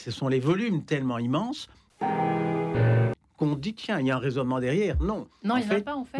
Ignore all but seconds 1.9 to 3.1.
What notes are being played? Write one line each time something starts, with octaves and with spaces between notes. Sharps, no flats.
G#2 C3 E3 G#4 A#4 G5
A#2 C#3 F#3 A3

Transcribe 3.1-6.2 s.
qu'on dit, tiens, il y a un raisonnement derrière. Non. Non, il n'y en a pas, en fait.